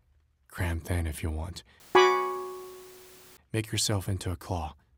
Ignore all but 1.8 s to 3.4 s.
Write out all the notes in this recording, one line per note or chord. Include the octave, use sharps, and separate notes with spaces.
F#4 G#5 B5 C#6 D6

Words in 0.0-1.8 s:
Cram then if you want.